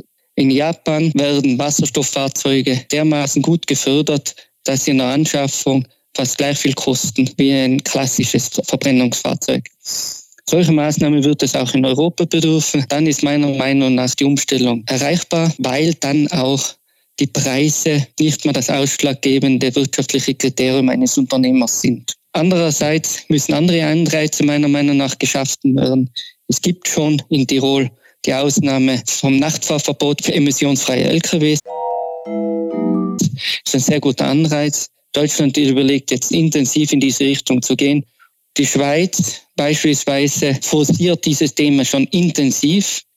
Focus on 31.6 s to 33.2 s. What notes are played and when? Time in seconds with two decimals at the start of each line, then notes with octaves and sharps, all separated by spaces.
31.65 B4 D#5 F5 G5 A#5
31.91 E5
32.25 G#3 E4 B4 E5
32.70 F#3 G#3 A#3 D#4 G4
32.94 D6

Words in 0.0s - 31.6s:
In Japan werden Wasserstofffahrzeuge dermaßen gut gefördert, dass sie in der Anschaffung fast gleich viel kosten wie ein klassisches Verbrennungsfahrzeug. Solche Maßnahmen wird es auch in Europa bedürfen. Dann ist meiner Meinung nach die Umstellung erreichbar, weil dann auch die Preise nicht mehr das ausschlaggebende wirtschaftliche Kriterium eines Unternehmers sind. Andererseits müssen andere Anreize meiner Meinung nach geschaffen werden. Es gibt schon in Tirol die Ausnahme vom Nachtfahrverbot für emissionsfreie LKWs.